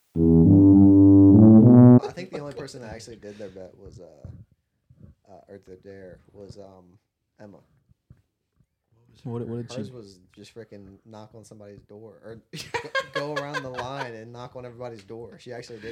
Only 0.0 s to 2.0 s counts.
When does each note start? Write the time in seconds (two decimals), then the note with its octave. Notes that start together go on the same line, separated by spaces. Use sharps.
0.15 E2
0.44 G2
0.75 G2
1.33 A2
1.62 B2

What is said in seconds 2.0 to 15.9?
I think the only person that actually did their bet was uh, uh or the dare was um Emma. what, what did Hers she? was just freaking knock on somebody's door or go, go around the line and knock on everybody's door. She actually did.